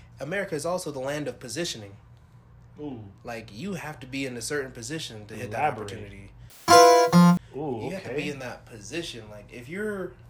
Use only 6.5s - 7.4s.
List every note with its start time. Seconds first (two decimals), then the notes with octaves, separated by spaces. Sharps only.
6.68 E4 F4 B4
7.13 F3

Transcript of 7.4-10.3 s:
ooh, You have to be in that position. Like if you're